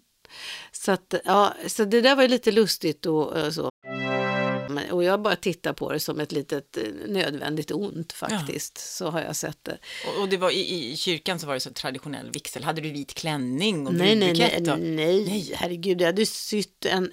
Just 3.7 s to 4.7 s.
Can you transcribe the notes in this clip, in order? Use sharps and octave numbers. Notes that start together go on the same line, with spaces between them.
C3 G3 C4 E5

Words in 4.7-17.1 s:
Men, och jag bara tittar på det som ett litet eh, nödvändigt ont faktiskt. Så har jag sett det. Och, och det var i, i kyrkan så var det så traditionell vigsel. Hade du vit klänning och Nej, nej, nej, och- nej, herregud, jag hade sytt en,